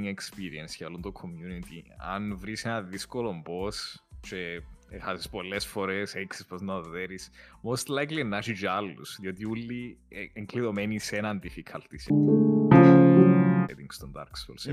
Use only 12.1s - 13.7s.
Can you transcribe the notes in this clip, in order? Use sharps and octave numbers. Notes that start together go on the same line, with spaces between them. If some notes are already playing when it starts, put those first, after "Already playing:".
Already playing: D3 G#3
A3
C#3 F3
F#3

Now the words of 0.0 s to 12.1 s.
experience για όλο το community. Αν βρεις ένα δύσκολο boss και έχασες πολλές φορές, έξεις πως να το δέρεις, most likely να έχει και άλλους, διότι όλοι είναι κλειδωμένοι σε έναν difficulty